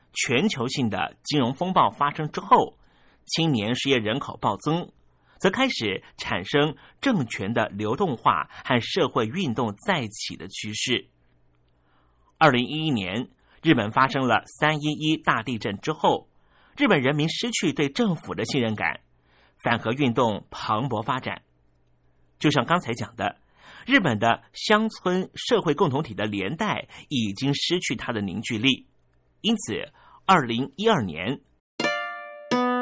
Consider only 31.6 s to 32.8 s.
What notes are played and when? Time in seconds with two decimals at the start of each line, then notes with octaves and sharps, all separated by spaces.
31.80 D5 F5
32.51 B3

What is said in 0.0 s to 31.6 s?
全球性的金融风暴发生之后，青年失业人口暴增。则开始产生政权的流动化和社会运动再起的趋势。二零一一年，日本发生了三一一大地震之后，日本人民失去对政府的信任感，反核运动蓬勃发展。就像刚才讲的，日本的乡村社会共同体的连带已经失去它的凝聚力，因此，二零一二年